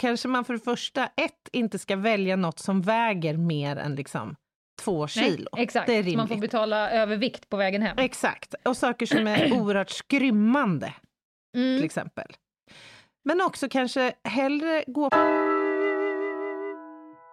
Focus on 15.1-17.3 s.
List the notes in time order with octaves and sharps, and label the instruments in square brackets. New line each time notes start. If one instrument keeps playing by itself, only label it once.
[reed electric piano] D#4 A5 [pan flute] G4 [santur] B4 E5 G#5 [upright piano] D#5 E6